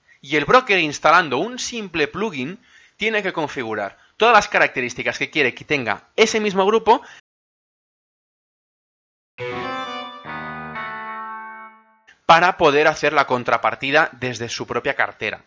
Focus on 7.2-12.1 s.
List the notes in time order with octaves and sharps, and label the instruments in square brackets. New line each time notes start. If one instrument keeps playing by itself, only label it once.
[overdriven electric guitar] B2 [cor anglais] B4
[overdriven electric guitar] F2 B2 [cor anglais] F#4
[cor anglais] C4 [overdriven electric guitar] D5
[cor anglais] B3
[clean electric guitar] D#2 D#3 B3
A3 F#4